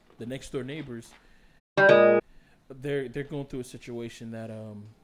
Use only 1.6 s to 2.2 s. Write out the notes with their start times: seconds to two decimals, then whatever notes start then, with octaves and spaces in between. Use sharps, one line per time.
1.77 G3
1.89 A#2 G#3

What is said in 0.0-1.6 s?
the next door neighbors,